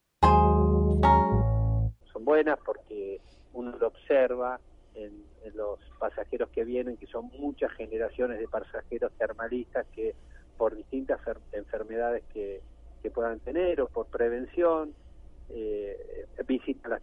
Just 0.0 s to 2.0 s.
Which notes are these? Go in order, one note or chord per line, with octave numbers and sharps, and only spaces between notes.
D#2 F#3 G#3 G#4 C5 G#5
C#4 A#4
A1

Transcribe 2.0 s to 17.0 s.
son buenas porque uno lo observa en, en, los pasajeros que vienen, que son muchas generaciones de pasajeros termalistas que por distintas enfermedades que, que puedan tener o por prevención, eh, visitan las